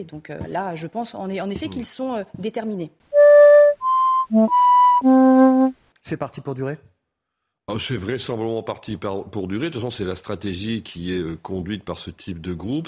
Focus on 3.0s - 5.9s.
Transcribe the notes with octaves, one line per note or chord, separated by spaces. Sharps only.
D5
C6
A3
B5
C4